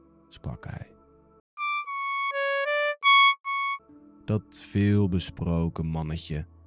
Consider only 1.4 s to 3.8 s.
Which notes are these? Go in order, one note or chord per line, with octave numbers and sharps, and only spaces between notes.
D6
C#6
C#5
D5
C#6
C#6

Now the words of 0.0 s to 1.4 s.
sprak hij,